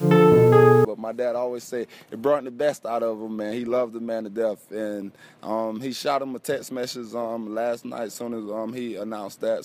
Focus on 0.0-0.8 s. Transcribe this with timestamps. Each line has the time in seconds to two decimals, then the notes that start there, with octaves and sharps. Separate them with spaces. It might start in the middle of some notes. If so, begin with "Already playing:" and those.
Already playing: D3 F3
0.11 A4
0.32 B2
0.52 G#4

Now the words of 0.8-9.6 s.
But my dad always said it brought the best out of him, man. He loved the man to death, and um, he shot him a text message um, last night as soon as um, he announced that.